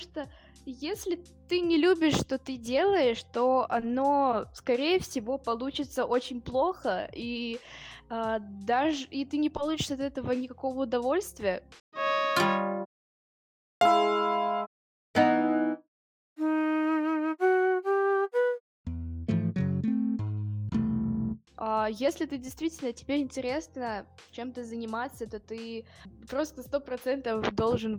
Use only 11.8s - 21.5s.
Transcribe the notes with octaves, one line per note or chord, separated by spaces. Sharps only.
C#5 D#5
G3 F4
G#3 E4 F5
E3 B3 D#4
D#4
F#4
G4
B4
E2
G#2 E3 F3 A3
F#2 C#3 F#3
A3 C4
G#2
E1 C2 A3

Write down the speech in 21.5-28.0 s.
А если ты действительно тебе интересно чем-то заниматься, то ты просто сто процентов должен